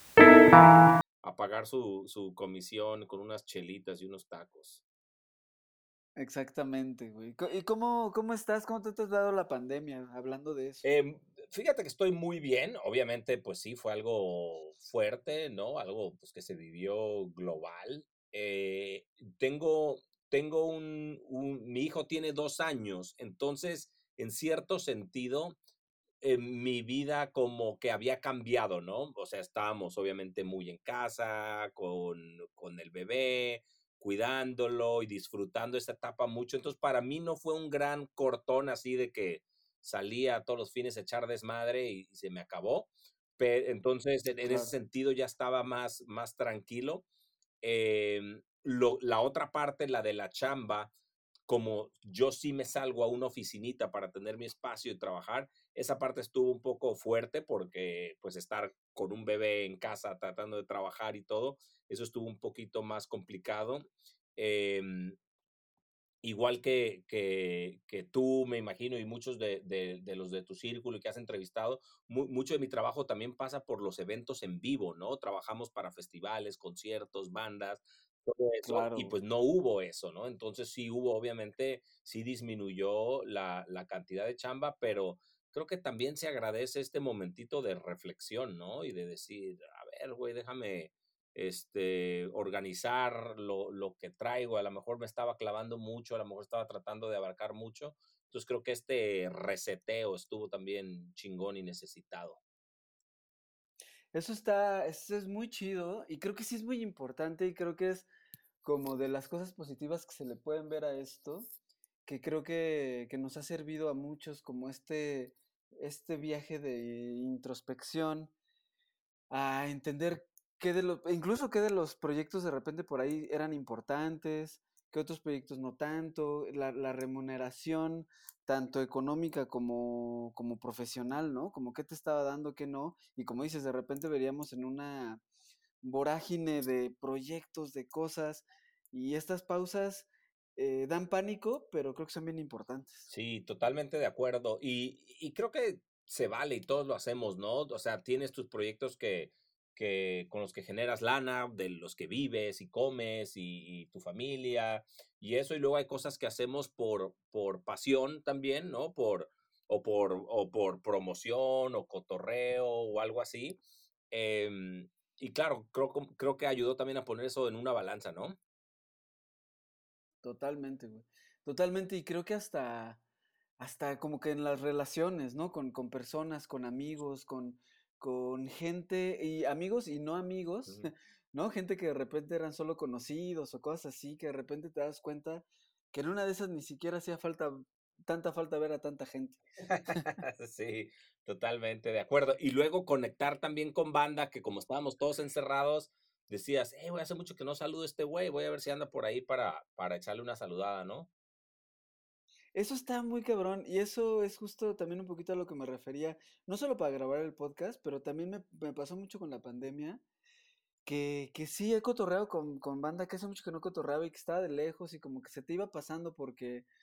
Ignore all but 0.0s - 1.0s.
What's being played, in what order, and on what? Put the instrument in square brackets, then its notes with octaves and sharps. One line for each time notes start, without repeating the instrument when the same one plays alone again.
[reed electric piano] B3 D#4 A#4 [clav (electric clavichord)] E4 A4
[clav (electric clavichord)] E3 [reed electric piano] F5 A#5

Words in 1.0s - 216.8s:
a pagar su, su comisión con unas chelitas y unos tacos. Exactamente, güey. ¿Y cómo, cómo estás? ¿Cómo te has dado la pandemia? Hablando de eso. Em, fíjate que estoy muy bien. Obviamente, pues sí, fue algo fuerte, ¿no? Algo pues, que se vivió global. Eh, tengo, tengo un, mi hijo tiene dos años, entonces, en cierto sentido, en mi vida como que había cambiado, ¿no? O sea, estábamos obviamente muy en casa, con, con el bebé, cuidándolo y disfrutando esta etapa mucho. Entonces, para mí no fue un gran cortón así de que salía todos los fines a echar desmadre y, se me acabó. Pero, entonces, en, ese sentido ya estaba más, más tranquilo. Em, lo, la otra parte, la de la chamba, como yo sí me salgo a una oficinita para tener mi espacio y trabajar, esa parte estuvo un poco fuerte porque pues estar con un bebé en casa tratando de trabajar y todo, eso estuvo un poquito más complicado. Em, igual que, que, tú, me imagino, y muchos de, de, los de tu círculo que has entrevistado, mucho de mi trabajo también pasa por los eventos en vivo, ¿no? Trabajamos para festivales, conciertos, bandas, todo eso, y pues no hubo eso, ¿no? Entonces sí hubo, obviamente, sí disminuyó la, la cantidad de chamba, pero creo que también se agradece este momentito de reflexión, ¿no? Y de decir, a ver, güey, déjame este, organizar lo, lo, que traigo. A lo mejor me estaba clavando mucho, a lo mejor estaba tratando de abarcar mucho. Entonces creo que este reseteo estuvo también chingón y necesitado. Eso está, eso es muy chido y creo que sí es muy importante y creo que es como de las cosas positivas que se le pueden ver a esto, que creo que, que nos ha servido a muchos como este, este viaje de introspección, a entender que de los, incluso que de los proyectos de repente por ahí eran importantes, que otros proyectos no tanto, la, remuneración tanto económica como, como, profesional, ¿no? Como qué te estaba dando, qué no, y como dices, de repente veríamos en una vorágine de proyectos, de cosas, y estas pausas eh, dan pánico, pero creo que son bien importantes. Sí, totalmente de acuerdo, y, y creo que se vale y todos lo hacemos, ¿no? O sea, tienes tus proyectos que con los que generas lana, de los que vives y comes y, tu familia y eso. Y luego hay cosas que hacemos por, por pasión también, ¿no? Por, o, por, o por promoción o cotorreo o algo así. Em, y claro, creo, creo que ayudó también a poner eso en una balanza, ¿no? Totalmente, güey. Totalmente. Y creo que hasta, hasta como que en las relaciones, ¿no? Con, con personas, con amigos, con, con gente y amigos y no amigos, ¿no? Gente que de repente eran solo conocidos o cosas así, que de repente te das cuenta que en una de esas ni siquiera hacía falta tanta falta ver a tanta gente. sí, totalmente de acuerdo. Y luego conectar también con banda, que como estábamos todos encerrados, decías, eh, a hace mucho que no saludo a este güey, voy a ver si anda por ahí para, para echarle una saludada, ¿no? Eso está muy cabrón y eso es justo también un poquito a lo que me refería, no solo para grabar el podcast, pero también me, pasó mucho con la pandemia, que, que sí he cotorreado con, con, banda que hace mucho que no cotorreaba y que estaba de lejos y como que se te iba pasando porque